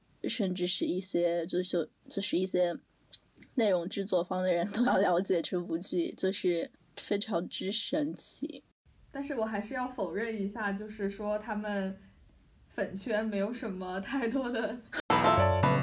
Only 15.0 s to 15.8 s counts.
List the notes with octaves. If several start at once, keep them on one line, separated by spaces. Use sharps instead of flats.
B1 E2 A4 B4
F4 A4 E5
F#2 C#5 D5 A5
F#2
A#1 C#3 F#3 A3 C4 B4